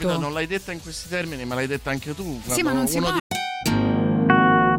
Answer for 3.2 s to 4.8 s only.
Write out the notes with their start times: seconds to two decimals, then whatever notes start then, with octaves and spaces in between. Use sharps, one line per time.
3.31 F#5 G5
3.66 G#1 D#3 F3 A#3
4.30 F#4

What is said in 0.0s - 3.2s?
capitato, non l'hai detta in questi termini, ma l'hai detta anche tu. Quando ma non si uno può.